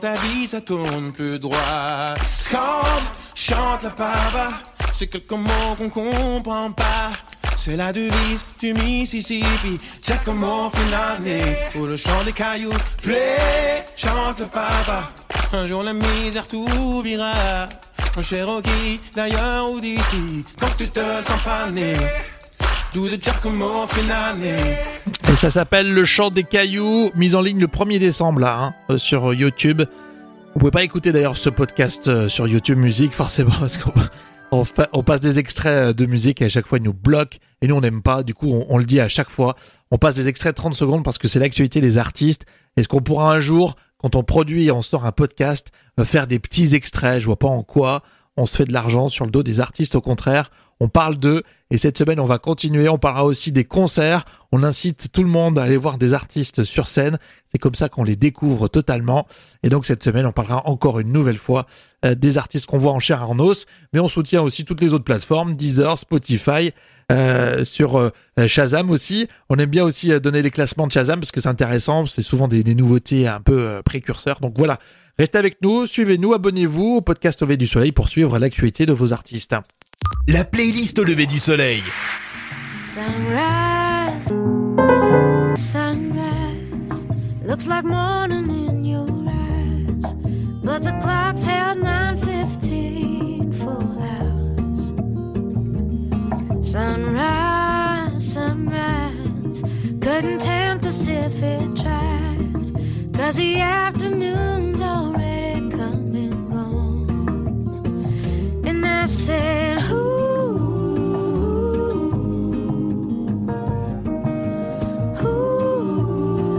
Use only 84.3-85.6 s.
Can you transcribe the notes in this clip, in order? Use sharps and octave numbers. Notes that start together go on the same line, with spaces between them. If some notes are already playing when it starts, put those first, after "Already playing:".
Already playing: B2 G#3
B2
F2 C5
B4
G#4
D3 B4